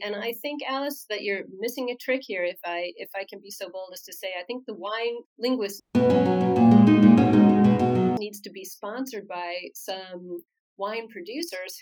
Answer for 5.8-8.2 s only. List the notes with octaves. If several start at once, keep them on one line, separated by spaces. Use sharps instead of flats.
B2 B3
F#3 C#4
F#3
B2
A#2
G#3
G#3 D#4
A#2
B2 C#4
G#3 D#4
G#3
B2
B2
F#3